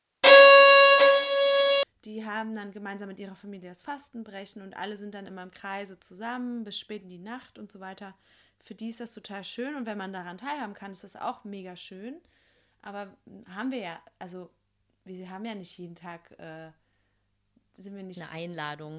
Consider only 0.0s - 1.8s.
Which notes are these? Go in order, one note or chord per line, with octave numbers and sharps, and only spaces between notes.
C#5
C#5